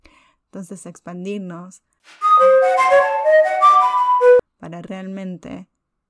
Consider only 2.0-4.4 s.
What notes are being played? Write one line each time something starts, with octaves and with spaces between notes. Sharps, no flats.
D#6
C5
F#5
C6
C#5
A5
D#5
F#5
D6
B5
B5
B4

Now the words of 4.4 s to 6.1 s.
para realmente